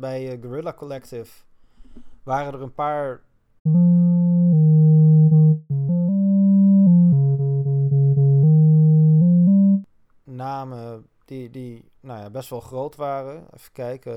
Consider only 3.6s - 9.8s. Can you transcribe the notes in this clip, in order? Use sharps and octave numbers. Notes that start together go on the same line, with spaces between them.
D#3
F3
D#3
D#3
C#3
F3
G3
F3
C#3
C#3
C#3
C#3
C#3
D#3
F3
G3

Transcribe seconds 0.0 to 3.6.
Bij eh, Guerrilla Collective waren er een paar